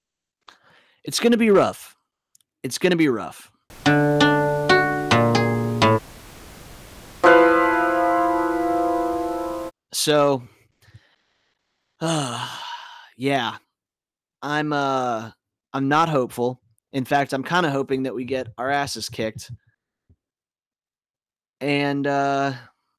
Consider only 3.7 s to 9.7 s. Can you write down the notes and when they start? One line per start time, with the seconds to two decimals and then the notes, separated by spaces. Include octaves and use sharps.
3.86 D3
4.20 D4
4.69 F#4
5.11 A#2
5.35 G#4
5.82 A2
7.24 F3 E4 B4 F5